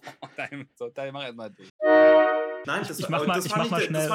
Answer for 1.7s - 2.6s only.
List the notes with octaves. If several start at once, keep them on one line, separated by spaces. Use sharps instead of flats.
D#4 F#4 A#4 D#5